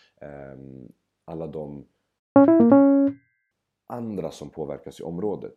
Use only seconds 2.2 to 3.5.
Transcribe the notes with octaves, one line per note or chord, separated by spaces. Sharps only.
C#4
E4
A#3
C#4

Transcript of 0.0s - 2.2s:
eh, alla de